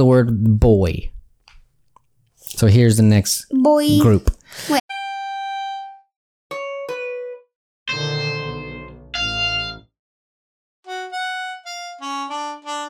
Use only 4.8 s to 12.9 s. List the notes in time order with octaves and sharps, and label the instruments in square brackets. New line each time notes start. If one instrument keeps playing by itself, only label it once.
[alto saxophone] G5
[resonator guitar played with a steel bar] C#5
B4
[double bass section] A#2 D3 D#3 [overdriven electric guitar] C5
[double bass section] B1
[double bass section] A1 [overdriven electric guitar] F5
[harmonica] F#4
F#5
F5
C#4
D4
D4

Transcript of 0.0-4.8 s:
the word boy. So here's the next Boy. group. Wait,